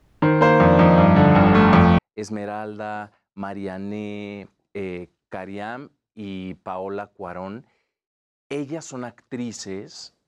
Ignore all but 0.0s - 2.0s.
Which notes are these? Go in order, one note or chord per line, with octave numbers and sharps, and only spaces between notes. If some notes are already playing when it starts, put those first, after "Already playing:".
D#3 C5
A#3 C5
F2 D4
F2 D#4
G2
D3
G1
A3
F2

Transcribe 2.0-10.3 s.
Esmeralda, Mariané, eh, Cariam y Paola Cuarón. Ellas son actrices,